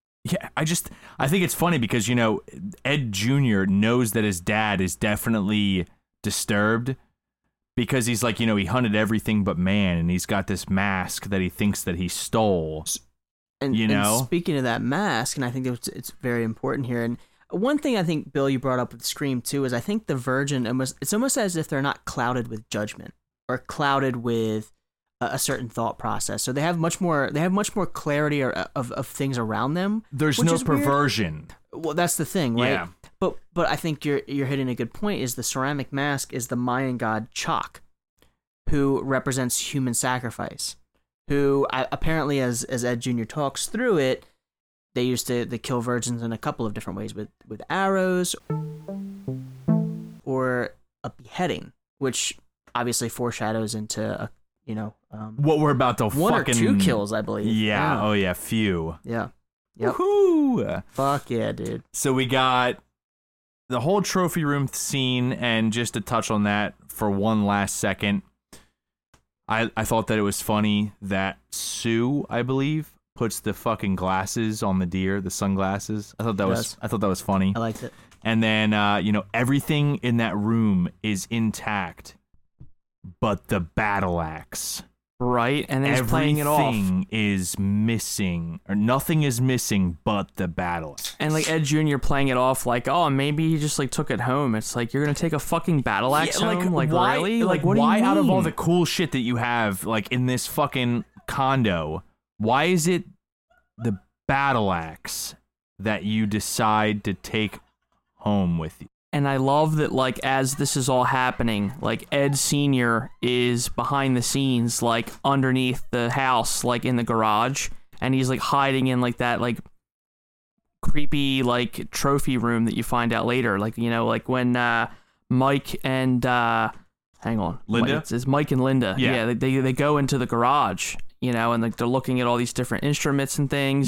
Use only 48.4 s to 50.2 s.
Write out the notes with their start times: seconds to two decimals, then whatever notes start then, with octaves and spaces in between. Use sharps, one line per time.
48.50 D#3 A4
48.88 G3
49.28 C3
49.68 E3 A3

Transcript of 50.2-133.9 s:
or a beheading, which obviously foreshadows into a you know um, What we're about to one fucking or two kills, I believe. Yeah. Oh yeah. Few. yeah. Yep. Woohoo! Fuck yeah, dude. So we got the whole trophy room scene, and just to touch on that for one last second, I I thought that it was funny that Sue, I believe, puts the fucking glasses on the deer, the sunglasses. I thought that was I thought that was funny. I liked it. And then uh, you know everything in that room is intact, but the battle axe. right, and then he's Everything playing it off. is missing, or nothing is missing but the battle. axe. And like Ed Jr. playing it off like, oh, maybe he just like took it home. It's like you're gonna take a fucking battle axe Yeah, home? Like, why, really? Like, what do you why out of all mean? the cool shit that you have, like in this fucking condo, why is it the battle axe that you decide to take home with you? And I love that, like, as this is all happening, like, Ed Sr. is behind the scenes, like, underneath the house, like, in the garage. And he's, like, hiding in, like, that, like, creepy, like, trophy room that you find out later. Like, you know, like when uh, Mike and, uh, hang on. Linda? It's, it's Mike and Linda. Yeah. they, they, they go into the garage, you know, and, like, they're looking at all these different instruments and things.